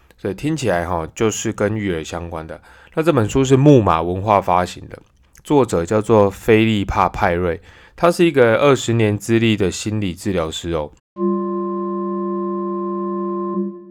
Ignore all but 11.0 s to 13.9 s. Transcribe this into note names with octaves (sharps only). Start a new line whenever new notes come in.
G3 F4